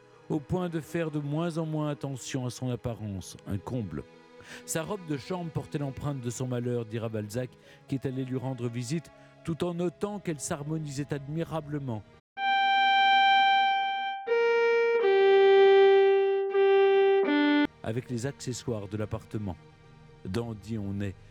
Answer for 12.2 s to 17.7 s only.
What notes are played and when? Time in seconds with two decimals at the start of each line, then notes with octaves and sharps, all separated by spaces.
12.40 G5
14.28 A#4
15.02 G4
16.51 G4
17.25 D4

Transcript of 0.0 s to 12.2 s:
au point de faire de moins en moins attention à son apparence, un comble. Sa robe de chambre portait l'empreinte de son malheur, dira Balzac, qui est allé lui rendre visite, tout en notant qu'elle s'harmonisait admirablement